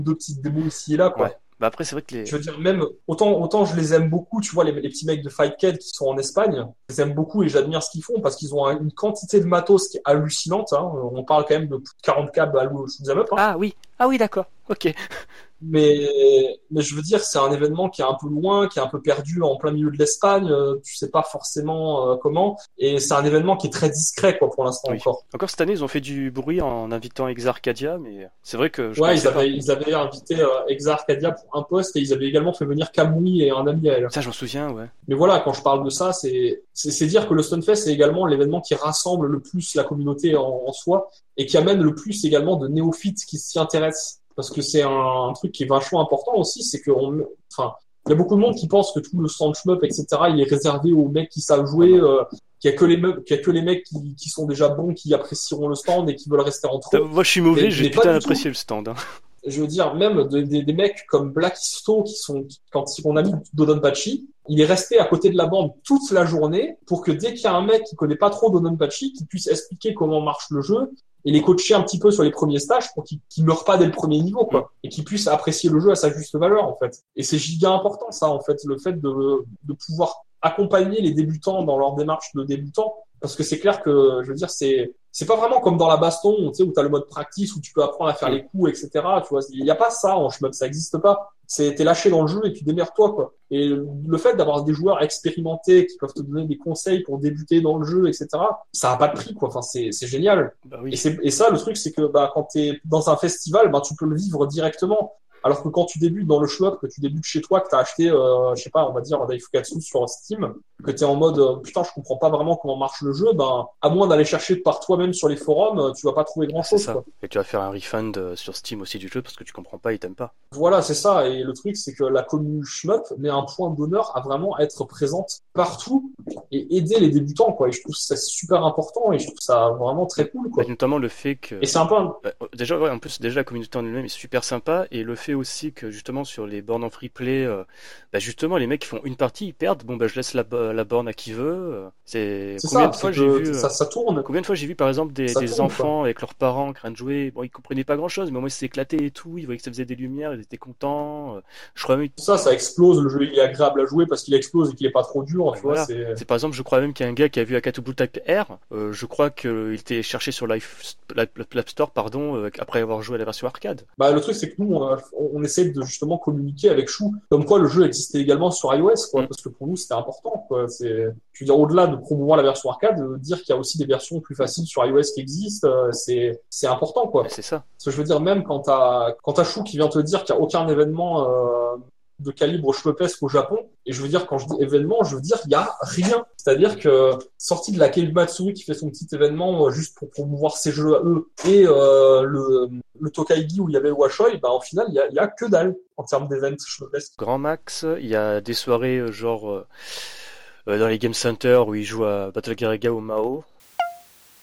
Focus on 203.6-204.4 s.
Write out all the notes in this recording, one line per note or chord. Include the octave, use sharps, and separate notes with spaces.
F5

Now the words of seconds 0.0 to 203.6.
ou deux petites démos ici et là, quoi. Bah après, c'est vrai que les. Je veux dire, même autant, autant je les aime beaucoup, tu vois, les, les petits mecs de Fight Kid qui sont en Espagne, je les aime beaucoup et j'admire ce qu'ils font parce qu'ils ont une quantité de matos qui est hallucinante. Hein. On parle quand même de plus de 40 câbles à shoot'em up. Hein. Ah oui, ah oui, d'accord, ok mais mais je veux dire c'est un événement qui est un peu loin qui est un peu perdu en plein milieu de l'Espagne euh, tu sais pas forcément euh, comment. Et c'est un événement qui est très discret quoi pour l'instant encore. Encore cette année ils ont fait du bruit en invitant Exarcadia mais c'est vrai que je ouais ils avaient, ils avaient invité euh, Exarcadia pour un poste et ils avaient également fait venir Kamui et un ami à elle. Ça j'en souviens ouais. Mais voilà quand je parle de ça c'est c'est dire que le Stonefest c'est également l'événement qui rassemble le plus la communauté en, en soi et qui amène le plus également de néophytes qui s'y intéressent parce que c'est un, truc qui est vachement important aussi, c'est que enfin, il y a beaucoup de monde qui pense que tout le stand shmup, etc., il est réservé aux mecs qui savent jouer, euh, qu'il y a que les mecs, qu'il y a que les mecs qui, qui, sont déjà bons, qui apprécieront le stand et qui veulent rester entre eux. Moi, je suis mauvais, j'ai putain apprécié le stand. Hein. Je veux dire, même des, des mecs comme Black Isto, qui sont, quand on a mis Dodonpachi, il est resté à côté de la bande toute la journée pour que dès qu'il y a un mec qui connaît pas trop Dodonpachi, qui puisse expliquer comment marche le jeu et les coacher un petit peu sur les premiers stages pour qu'ils ne meurent pas dès le premier niveau, quoi, et qu'ils puissent apprécier le jeu à sa juste valeur, en fait. Et c'est giga important, ça, en fait, le fait de, de pouvoir accompagner les débutants dans leur démarche de débutants, parce que c'est clair que, je veux dire, c'est c'est pas vraiment comme dans la baston, tu sais, où t'as le mode practice, où tu peux apprendre à faire les coups, etc. Tu vois, il n'y a pas ça en shmup, ça existe pas. C'est t'es lâché dans le jeu et puis démerde-toi, quoi. Et le fait d'avoir des joueurs expérimentés qui peuvent te donner des conseils pour débuter dans le jeu, etc. Ça a pas de prix, quoi. Enfin, c'est c'est génial. Bah oui. et, et ça, le truc, c'est que bah quand t'es dans un festival, bah tu peux le vivre directement. Alors que quand tu débutes dans le shmup, que tu débutes chez toi, que tu as acheté, euh, je sais pas, on va dire Daifukatsu sur Steam, que t'es en mode euh, putain je comprends pas vraiment comment marche le jeu, ben à moins d'aller chercher par toi-même sur les forums, euh, tu vas pas trouver grand chose. Ça. Et tu vas faire un refund euh, sur Steam aussi du jeu parce que tu comprends pas, ils t'aiment pas. Voilà, c'est ça. Et le truc c'est que la commune shmup met un point d'honneur à vraiment être présente partout et aider les débutants quoi. Et je trouve ça super important et je trouve ça vraiment très cool quoi. Et notamment le fait que. Et c'est un peu. Déjà ouais, en plus déjà la communauté en elle-même est super sympa et le fait aussi que justement sur les bornes en free play, bah, justement les mecs qui font une partie ils perdent, bon bah je laisse la, la borne à qui veut. C'est combien de fois j'ai vu ça, ça, tourne. Combien de fois j'ai vu par exemple des, des enfants avec leurs parents en train de jouer, bon ils comprenaient pas grand chose, mais au moins ils s'éclataient et tout, ils voyaient que ça faisait des lumières, ils étaient contents. Je crois même... Ça, ça explose, le jeu il est agréable à jouer parce qu'il explose et qu'il est pas trop dur, vois. C'est par exemple, je crois même qu'il y a un gars qui a vu Akatu Blue Type R, euh, je crois qu'il était cherché sur l'App Store, pardon, euh, après avoir joué à la version arcade. Bah le truc c'est que nous on, on essaie de justement communiquer avec Chou, comme quoi le jeu existait également sur iOS, quoi, mm. parce que pour nous c'était important, quoi. C'est, je veux dire au-delà de promouvoir la version arcade, euh, dire qu'il y a aussi des versions plus faciles sur iOS qui existent, c'est c'est important, quoi. C'est ça. Parce que je veux dire même quand t'as quand t'as Chou qui vient te dire qu'il y a aucun événement euh, de calibre chevepesque au Japon. Et je veux dire, quand je dis événement, je veux dire, il y a rien. C'est-à-dire que, sorti de la Matsuri qui fait son petit événement euh, juste pour promouvoir ses jeux à eux, et euh, le, le Tokaigi où il y avait Washoi, bah, au final, il y a, y a que dalle en termes d'événements chevepesques. Grand Max, il y a des soirées euh, genre euh, dans les Game Center où il joue à Battle Garaga ou Mao